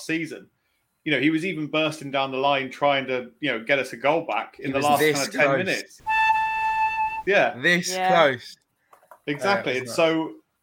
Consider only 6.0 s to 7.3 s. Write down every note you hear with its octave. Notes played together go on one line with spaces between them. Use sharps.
A5
A5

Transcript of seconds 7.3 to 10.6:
Yeah, this Yeah. close. exactly. Yeah, it and so